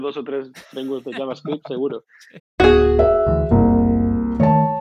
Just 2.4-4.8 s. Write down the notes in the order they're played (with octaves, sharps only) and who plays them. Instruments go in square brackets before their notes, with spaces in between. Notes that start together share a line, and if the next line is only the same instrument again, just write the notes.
[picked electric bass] D1 B3 [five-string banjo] F#4 G#4
[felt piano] E5
[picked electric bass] D2 D#3 E3
[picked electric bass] F#1 [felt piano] C2 A#3
[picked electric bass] D#3 A3 [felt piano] C#5 A5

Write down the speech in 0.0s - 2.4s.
dos o tres frameworks de JavaScript, seguro.